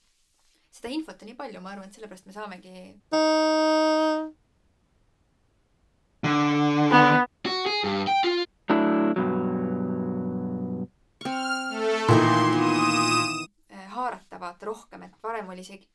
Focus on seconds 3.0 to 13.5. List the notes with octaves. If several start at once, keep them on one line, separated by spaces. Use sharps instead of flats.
D#4
D3
B3
F#4
G#4
G2
G5
F4
F#3 A3 D4 E4
G2 B2 F#3
C4 C#6 F6
A3 A4
A#2 D#3 E3 D#4 C6
B3 D#6 D#7 E7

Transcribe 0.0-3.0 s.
seda infot on nii palju, ma arvan, et sellepärast me saamegi